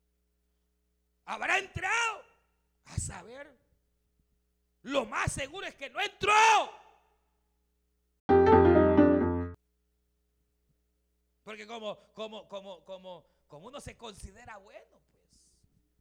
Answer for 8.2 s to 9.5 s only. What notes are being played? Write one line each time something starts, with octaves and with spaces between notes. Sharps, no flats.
F2 G4
A4
F2 G4
F4
G3 D#4
F2 D4
F2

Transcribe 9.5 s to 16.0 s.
Porque como, como, como, como, como uno se considera bueno, pues.